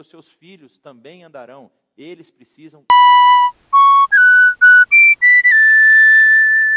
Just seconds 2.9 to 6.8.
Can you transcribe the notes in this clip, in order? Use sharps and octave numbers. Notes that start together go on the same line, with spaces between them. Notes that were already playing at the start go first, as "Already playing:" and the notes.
Already playing: B5
C#6
G#6
F#6
F#6
D7
B6
B6
A6